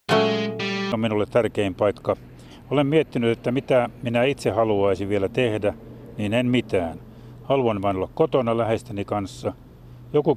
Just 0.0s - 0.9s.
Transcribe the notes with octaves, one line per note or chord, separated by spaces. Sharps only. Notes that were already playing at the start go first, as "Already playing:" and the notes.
A#2 F#3 G#3 A3 C#4
G3